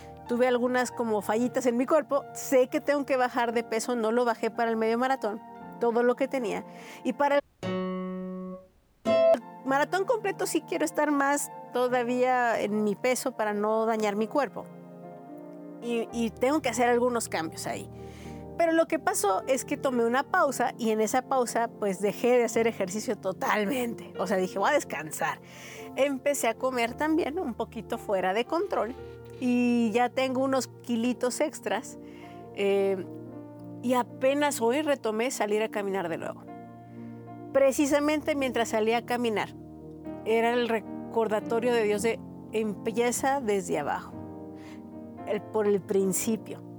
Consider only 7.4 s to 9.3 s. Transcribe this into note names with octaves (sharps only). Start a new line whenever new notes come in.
F#3
C4 E5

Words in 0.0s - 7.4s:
tuve algunas como fallitas en mi cuerpo. Sé que tengo que bajar de peso. No lo bajé para el medio maratón. Todo lo que tenía. Y para